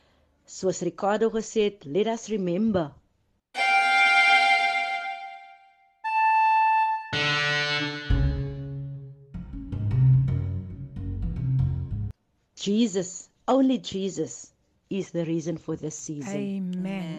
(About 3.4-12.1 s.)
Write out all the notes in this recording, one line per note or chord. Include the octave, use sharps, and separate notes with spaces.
F5 G5
A5
D3
C#3
F3
C#4
G#2
C3
E3
F#2
C#3
F#1
E3
C3
F2
G#2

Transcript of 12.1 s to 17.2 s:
Jesus, only Jesus is the reason for this season. Amen.